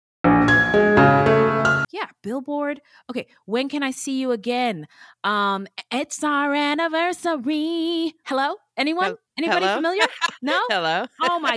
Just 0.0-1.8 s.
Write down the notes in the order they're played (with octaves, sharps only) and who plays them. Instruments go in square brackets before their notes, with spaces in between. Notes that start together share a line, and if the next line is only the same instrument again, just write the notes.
[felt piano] A#1
G#6
G#3
C#3
A3
F6